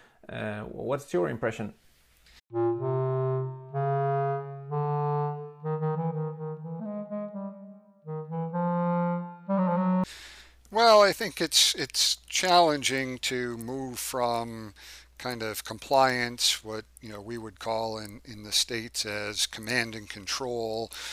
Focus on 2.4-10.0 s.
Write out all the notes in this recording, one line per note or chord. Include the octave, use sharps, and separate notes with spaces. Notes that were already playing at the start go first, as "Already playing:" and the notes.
A#2
C3
C#3
D3
D#3
D#3
E3
D#3
D#3
E3
A3
G#3
G#3
G3
D#3
E3
F3
G3
F#3
F3
F#3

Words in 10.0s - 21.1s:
Well, I think it's it's challenging to move from kind of compliance, what you know we would call in, in the states as command and control,